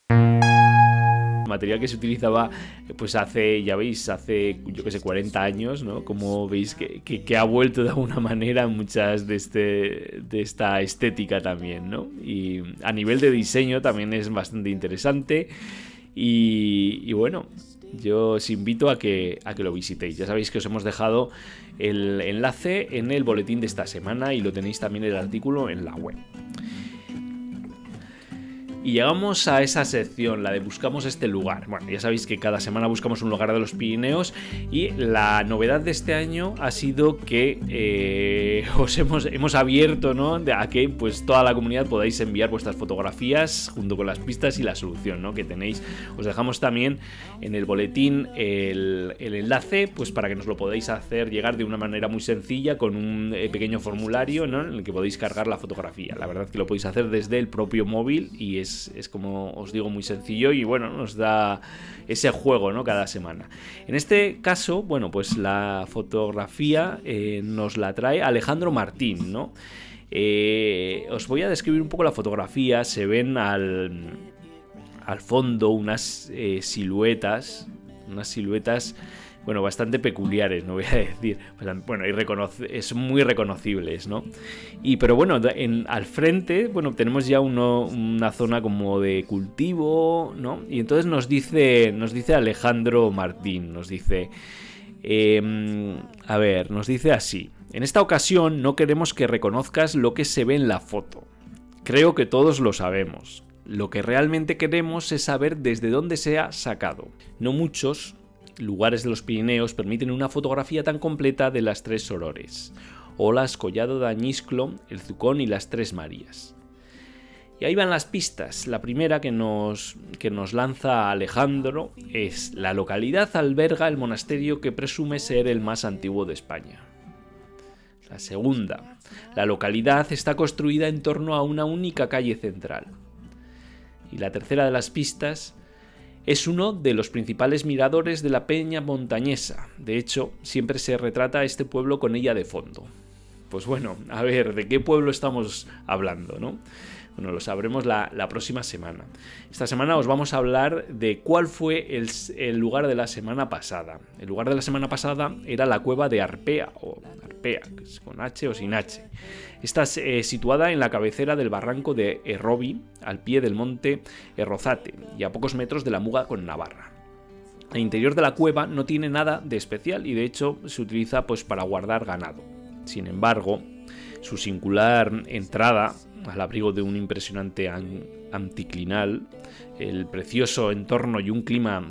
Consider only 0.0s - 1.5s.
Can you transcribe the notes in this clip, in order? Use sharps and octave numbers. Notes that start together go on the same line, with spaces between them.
A#2
G#5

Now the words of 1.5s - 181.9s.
material que se utilizaba, pues hace, ya veis, hace, yo que sé, 40 años, ¿no? Como veis que, que, ha vuelto de alguna manera muchas de, este, de esta estética también, ¿no? Y a nivel de diseño también es bastante interesante. Y, y bueno, yo os invito a que, a que lo visitéis. Ya sabéis que os hemos dejado el enlace en el boletín de esta semana y lo tenéis también el artículo en la web. Y llegamos a esa sección, la de buscamos este lugar. Bueno, ya sabéis que cada semana buscamos un lugar de los Pirineos y la novedad de este año ha sido que eh, os hemos, hemos abierto ¿no? a que pues, toda la comunidad podáis enviar vuestras fotografías junto con las pistas y la solución ¿no? que tenéis. Os dejamos también en el boletín el, enlace pues, para que nos lo podáis hacer llegar de una manera muy sencilla con un eh, pequeño formulario ¿no? en el que podéis cargar la fotografía. La verdad que lo podéis hacer desde el propio móvil y es es, como os digo muy sencillo y bueno, nos da ese juego ¿no? cada semana. En este caso, bueno, pues la fotografía eh, nos la trae Alejandro Martín, ¿no? Eh, os voy a describir un poco la fotografía, se ven al, al fondo unas eh, siluetas, unas siluetas bueno, bastante peculiares, no voy a decir. Bueno, y es muy reconocibles, ¿no? Y pero bueno, en, al frente, bueno, tenemos ya una zona como de cultivo, ¿no? Y entonces nos dice, nos dice Alejandro Martín, nos dice, em, a ver, nos dice así. En esta ocasión no queremos que reconozcas lo que se ve en la foto. Creo que todos lo sabemos. Lo que realmente queremos es saber desde dónde se ha sacado. No muchos, lugares de los Pirineos permiten una fotografía tan completa de las tres sorores, Olas, Collado de Añisclo, el Zucón y las Tres Marías. Y ahí van las pistas. La primera que nos, que nos lanza Alejandro es la localidad alberga el monasterio que presume ser el más antiguo de España. La segunda, la localidad está construida en torno a una única calle central. Y la tercera de las pistas es uno de los principales miradores de la peña montañesa. De hecho, siempre se retrata a este pueblo con ella de fondo. Pues bueno, a ver, ¿de qué pueblo estamos hablando, no? Bueno, lo sabremos la, próxima semana. Esta semana os vamos a hablar de cuál fue el, lugar de la semana pasada. El lugar de la semana pasada era la cueva de Arpea, o Arpea, con H o sin H. Está eh, situada en la cabecera del barranco de Errobi, al pie del monte Errozate, y a pocos metros de la Muga con Navarra. El interior de la cueva no tiene nada de especial y de hecho se utiliza pues para guardar ganado. Sin embargo, su singular entrada al abrigo de un impresionante anticlinal, el precioso entorno y un clima